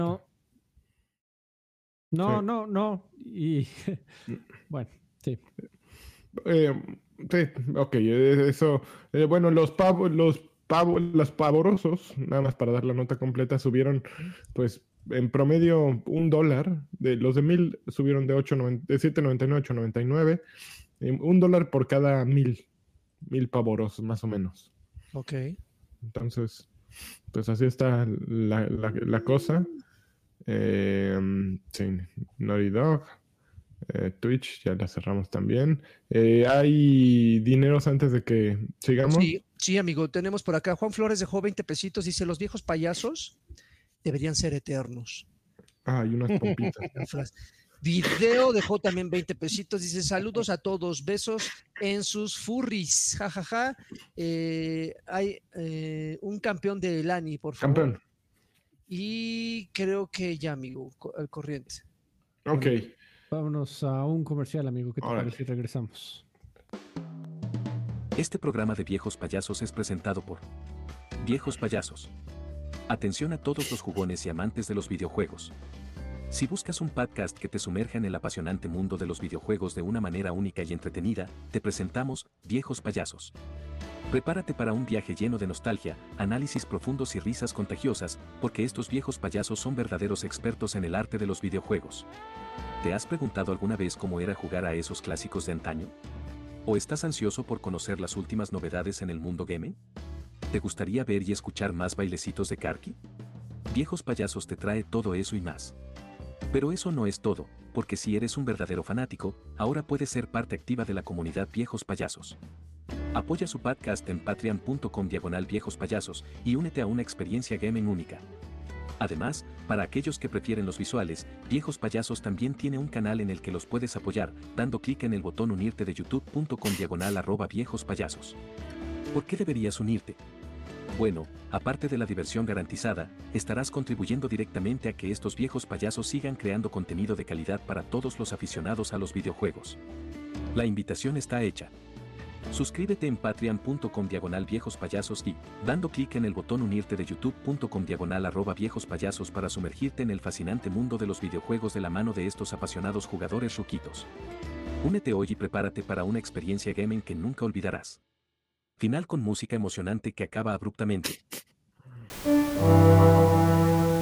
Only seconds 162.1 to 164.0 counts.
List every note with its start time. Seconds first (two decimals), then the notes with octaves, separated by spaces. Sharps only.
162.25 D4
162.57 G2 E3
163.30 E3